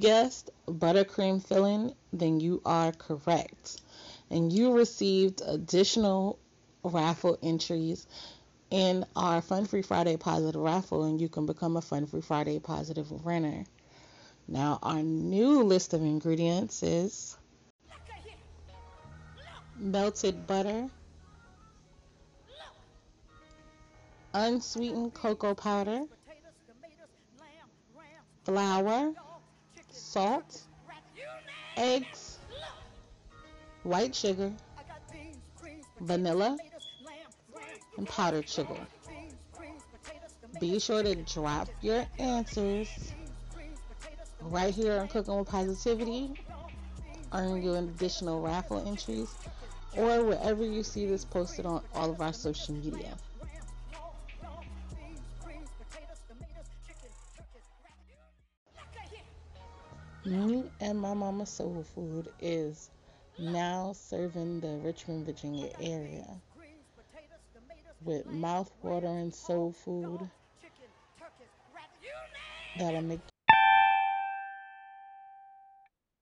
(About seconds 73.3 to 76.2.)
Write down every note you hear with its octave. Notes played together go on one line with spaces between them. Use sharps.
G5 A5